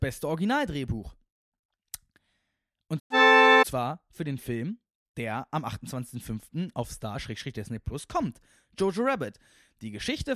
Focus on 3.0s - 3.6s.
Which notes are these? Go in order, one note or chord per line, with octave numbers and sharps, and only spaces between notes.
C4 A4 A5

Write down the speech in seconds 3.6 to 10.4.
zwar für den Film, der am 28.05. auf Star-Disney Plus kommt. Jojo Rabbit. Die Geschichte